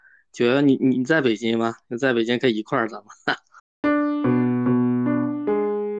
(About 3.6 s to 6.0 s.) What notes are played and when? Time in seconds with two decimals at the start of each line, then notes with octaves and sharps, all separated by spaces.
3.84 D4
4.24 B2
4.66 B2
5.06 D4
5.47 G#3